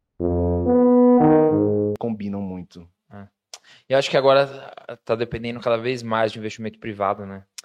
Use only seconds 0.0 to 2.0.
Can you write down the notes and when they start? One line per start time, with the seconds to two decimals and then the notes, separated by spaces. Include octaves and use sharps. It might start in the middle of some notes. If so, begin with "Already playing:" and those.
0.20 F2
0.66 B3
1.20 D#3
1.52 G#2